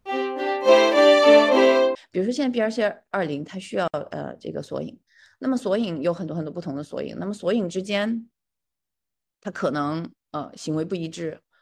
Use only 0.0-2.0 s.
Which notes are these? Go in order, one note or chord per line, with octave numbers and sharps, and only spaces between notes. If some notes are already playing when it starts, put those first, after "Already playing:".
C4 G4
D4 G4
A3 E4 G4 C5
D4 G4 D5
A3 D4 A4
C4 E4 G4 C5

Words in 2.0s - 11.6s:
比如说现在 BRC 二零它需要呃这个索引，那么索引有很多很多不同的索引，那么索引之间它可能呃行为不一致，